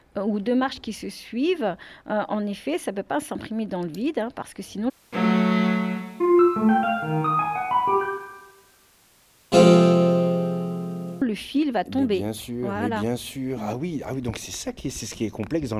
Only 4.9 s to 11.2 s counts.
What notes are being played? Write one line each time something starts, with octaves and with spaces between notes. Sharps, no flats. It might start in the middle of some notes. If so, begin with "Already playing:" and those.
F#3 A3
F4
E6
A3
G5
F5
D#3
D#6
G#5
F#5
B5
G4
G6
C3 F3 G#3 C4 F4 A4